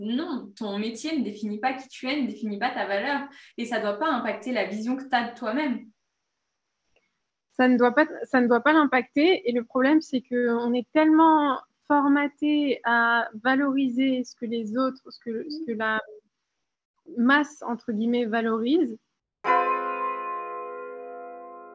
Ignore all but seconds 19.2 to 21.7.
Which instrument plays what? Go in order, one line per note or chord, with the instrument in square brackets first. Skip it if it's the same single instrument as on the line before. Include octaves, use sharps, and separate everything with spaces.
[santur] G#3 C4 F4 B4